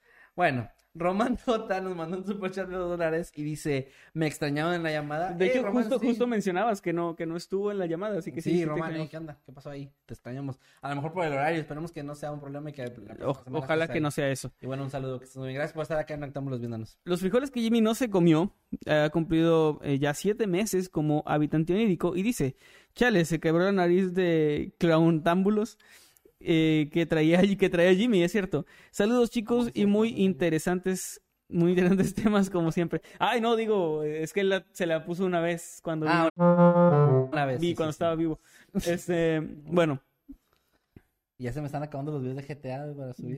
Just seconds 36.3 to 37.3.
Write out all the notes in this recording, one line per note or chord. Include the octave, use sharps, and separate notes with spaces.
F3
F3
F3
D3
C3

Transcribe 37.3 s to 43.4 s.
una vez, vi sí, cuando sí, estaba sí. vivo. Este, bueno, ya se me están acabando los videos de GTA para subir.